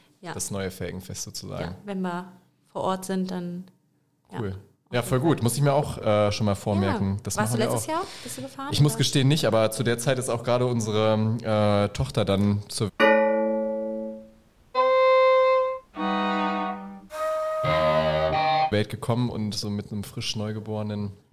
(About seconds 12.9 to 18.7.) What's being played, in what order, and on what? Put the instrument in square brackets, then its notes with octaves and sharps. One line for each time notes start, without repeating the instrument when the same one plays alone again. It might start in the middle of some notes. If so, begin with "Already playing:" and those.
[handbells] A3 E4 A4 C#5 B6 D7
[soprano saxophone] C5
[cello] G3 [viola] D#4 B4 [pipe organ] E5 F#5 C#6
[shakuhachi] D#5
[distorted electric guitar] D#2
G5 A#5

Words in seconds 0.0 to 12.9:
ja. das neue Felgenfest sozusagen. Ja, wenn wir vor Ort sind, dann Cool. Ja, voll gut. Muss ich mir auch äh, schon mal vormerken. Ja. Das Warst du letztes Jahr? Bist du gefahren? Ich oder? muss gestehen nicht, aber zu der Zeit ist auch gerade unsere äh, Tochter dann zur